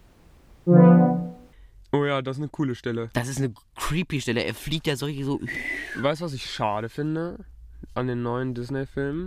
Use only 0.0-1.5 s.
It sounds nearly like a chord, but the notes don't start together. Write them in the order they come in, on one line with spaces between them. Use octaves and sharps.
F3 D3 B3